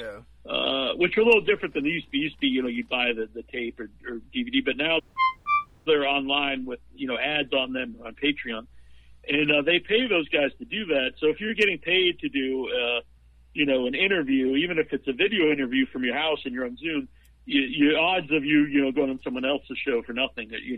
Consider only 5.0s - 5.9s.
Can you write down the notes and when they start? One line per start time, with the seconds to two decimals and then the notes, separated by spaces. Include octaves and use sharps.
5.19 C6
5.48 D6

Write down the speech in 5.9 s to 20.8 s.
they're online with, you know, ads on them on Patreon. And, uh, they pay those guys to do that. So if you're getting paid to do, uh, you know, an interview, even if it's a video interview from your house and you're on Zoom, you, your odds of you, you know, going on someone else's show for nothing, you